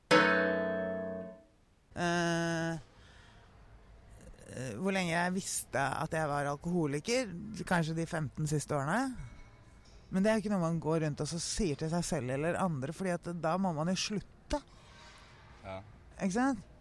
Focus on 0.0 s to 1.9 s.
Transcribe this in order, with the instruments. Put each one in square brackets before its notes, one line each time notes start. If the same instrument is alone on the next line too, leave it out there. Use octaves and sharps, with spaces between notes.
[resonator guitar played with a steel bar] F#2 A3 D#4 B4 C#5